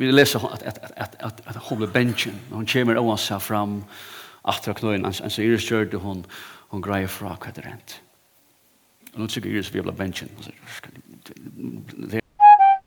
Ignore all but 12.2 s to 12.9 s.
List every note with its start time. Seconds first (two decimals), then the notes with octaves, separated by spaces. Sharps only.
12.41 G#5
12.59 G5